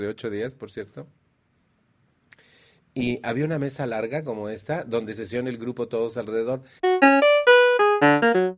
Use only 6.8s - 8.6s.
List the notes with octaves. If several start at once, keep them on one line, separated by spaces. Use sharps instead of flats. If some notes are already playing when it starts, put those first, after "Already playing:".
F#4
C#4
D5
B4
G#4
D3
A#3
F#3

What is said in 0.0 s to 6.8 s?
de ocho días, por cierto. Y había una mesa larga como esta, donde sesiona el grupo todos alrededor,